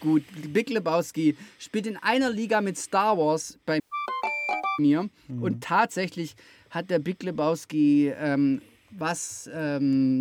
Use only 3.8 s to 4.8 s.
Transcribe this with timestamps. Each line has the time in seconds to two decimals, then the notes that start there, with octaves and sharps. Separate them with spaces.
3.92 D6
4.08 B4 C6
4.23 D5 F5 A5 D7
4.49 D#4 F#5 G#5
4.63 G5 D6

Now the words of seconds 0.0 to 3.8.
gut. Big Lebowski spielt in einer Liga mit Star Wars bei